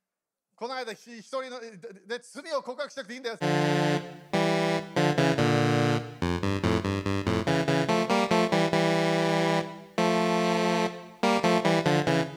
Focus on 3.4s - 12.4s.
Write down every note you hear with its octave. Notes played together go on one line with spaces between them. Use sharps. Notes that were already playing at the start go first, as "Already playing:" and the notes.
Already playing: D3 F3
E3 G3
D3 F3
C#3 E3
A#2 D3
F2
G2
F2 A2
G2
G2
F2 A2
C#3 E3
C#3 E3
F3 A3
G3 A#3
F3 A3
E3 G3
E3 G3
F3 A3
G3 A#3
F3 A3
E3 G3
D3 F3
C#3 E3